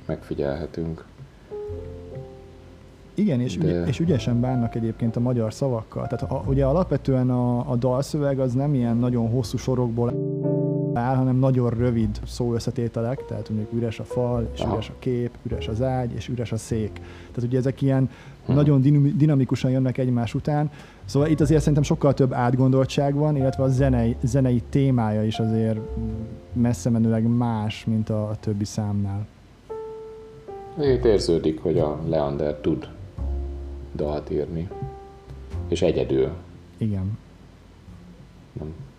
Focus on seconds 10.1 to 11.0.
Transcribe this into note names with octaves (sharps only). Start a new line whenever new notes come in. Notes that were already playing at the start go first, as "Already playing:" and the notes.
Already playing: C#3 E3 A3 D4 G4
C#3 E3 A3 D4 G4